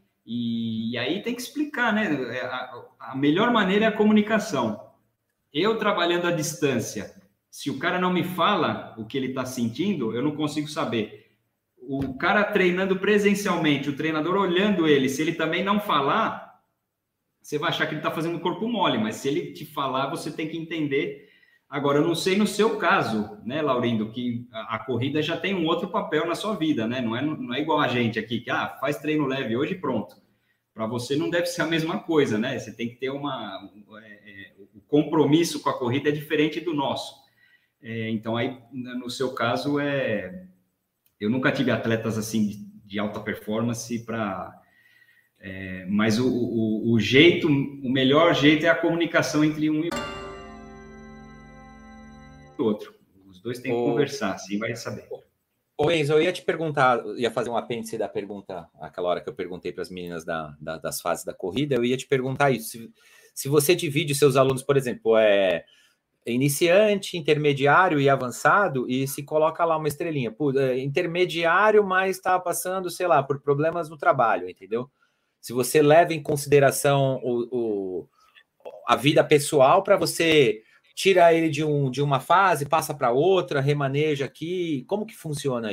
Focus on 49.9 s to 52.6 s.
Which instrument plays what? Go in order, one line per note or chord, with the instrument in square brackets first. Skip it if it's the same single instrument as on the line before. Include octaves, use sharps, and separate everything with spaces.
[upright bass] G#1 E4 [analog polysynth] D2 C4 B6 [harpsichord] D4 [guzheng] G4 F5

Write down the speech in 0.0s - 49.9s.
E, e aí tem que explicar, né? É, a, a melhor maneira é a comunicação. Eu trabalhando à distância, se o cara não me fala o que ele está sentindo, eu não consigo saber o cara treinando presencialmente, o treinador olhando ele, se ele também não falar, você vai achar que ele está fazendo corpo mole, mas se ele te falar, você tem que entender. Agora, eu não sei no seu caso, né, Laurindo, que a, a corrida já tem um outro papel na sua vida, né? Não é, não é igual a gente aqui, que ah, faz treino leve hoje pronto. Para você não deve ser a mesma coisa, né? Você tem que ter uma. É, é, o compromisso com a corrida é diferente do nosso. É, então, aí, no seu caso, é eu nunca tive atletas assim de, de alta performance para. É, mas o, o, o, jeito, o melhor jeito é a comunicação entre um e